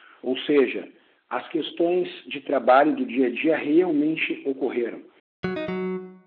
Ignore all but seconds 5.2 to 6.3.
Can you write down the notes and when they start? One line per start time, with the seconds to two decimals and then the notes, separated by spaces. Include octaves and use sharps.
5.44 F#3
5.56 D#4
5.68 F#3